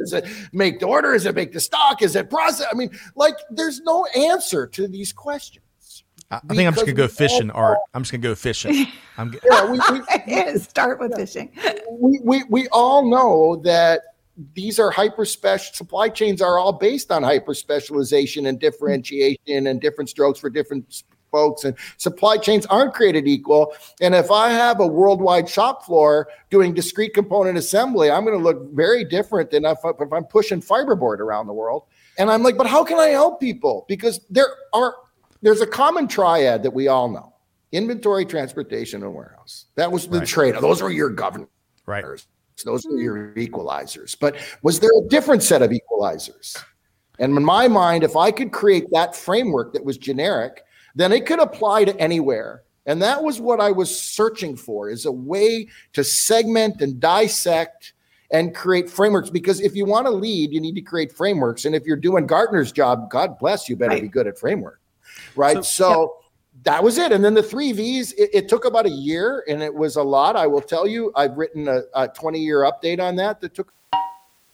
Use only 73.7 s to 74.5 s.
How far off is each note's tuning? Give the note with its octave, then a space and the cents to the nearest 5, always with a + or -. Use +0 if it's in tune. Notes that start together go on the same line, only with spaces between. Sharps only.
G5 -30 A#5 +35